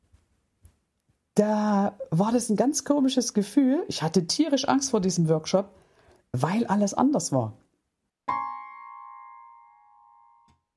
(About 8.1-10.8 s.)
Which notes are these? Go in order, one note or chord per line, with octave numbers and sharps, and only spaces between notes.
G#5 A#5 C6 C#6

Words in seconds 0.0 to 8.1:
Da war das ein ganz komisches Gefühl. Ich hatte tierisch Angst vor diesem Workshop, weil alles anders war.